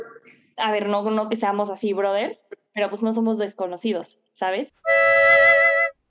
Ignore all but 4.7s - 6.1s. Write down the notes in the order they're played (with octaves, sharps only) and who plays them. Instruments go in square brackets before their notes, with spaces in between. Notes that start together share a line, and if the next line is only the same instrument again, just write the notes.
[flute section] C#5 E5 E6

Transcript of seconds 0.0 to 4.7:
a ver, no, no que seamos así brothers, pero pues no somos desconocidos, ¿sabes?